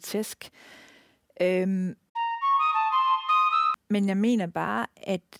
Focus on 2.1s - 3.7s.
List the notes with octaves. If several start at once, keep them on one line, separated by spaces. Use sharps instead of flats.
A#5
C#6
D#6
A5
C6
D#6
E6